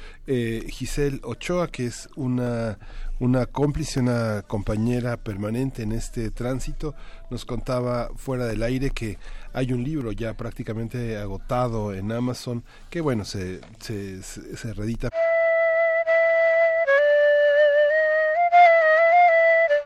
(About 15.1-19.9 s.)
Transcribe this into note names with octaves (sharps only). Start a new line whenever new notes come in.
E5
E5
C#5
D5
D#5
F5
F5
E5
D#5
E5
F5
E5
D5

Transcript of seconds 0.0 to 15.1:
eh, Giselle Ochoa, que es una, una cómplice, una compañera permanente en este tránsito. Nos contaba fuera del aire que hay un libro ya prácticamente agotado en Amazon, que bueno, se, se, se- se reedita